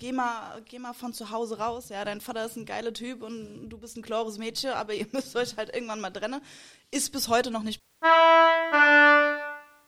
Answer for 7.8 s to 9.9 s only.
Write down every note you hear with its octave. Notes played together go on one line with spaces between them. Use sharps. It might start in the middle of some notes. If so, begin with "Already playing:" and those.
E4
D4